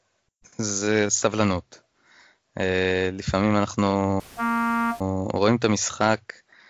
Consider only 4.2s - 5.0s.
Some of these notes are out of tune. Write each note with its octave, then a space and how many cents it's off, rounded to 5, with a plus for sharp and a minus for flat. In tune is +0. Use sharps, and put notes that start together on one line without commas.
A#3 -5